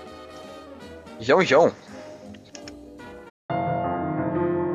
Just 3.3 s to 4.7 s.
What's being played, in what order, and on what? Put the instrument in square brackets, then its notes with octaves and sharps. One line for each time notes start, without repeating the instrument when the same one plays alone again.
[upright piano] F#1 F5
F#1
F2
D#3
F#1
F3